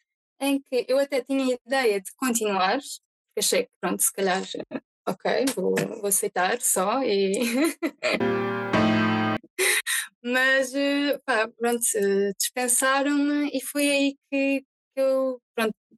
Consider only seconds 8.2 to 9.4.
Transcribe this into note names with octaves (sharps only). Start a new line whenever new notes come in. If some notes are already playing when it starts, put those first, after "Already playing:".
Already playing: A#2 G3 C4 F4
A2 F3 A3 D#4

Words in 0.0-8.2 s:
em que eu até tinha ideia de continuar, porque achei que, pronto, se calhar ok, vou, vou aceitar só e